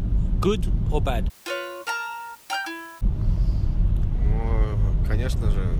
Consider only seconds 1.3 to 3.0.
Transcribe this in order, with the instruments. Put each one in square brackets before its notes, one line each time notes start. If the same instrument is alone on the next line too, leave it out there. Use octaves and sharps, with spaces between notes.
[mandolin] F4 B4 C#5
A#4 A5 A#5
G5 A#5 F6 G6
E4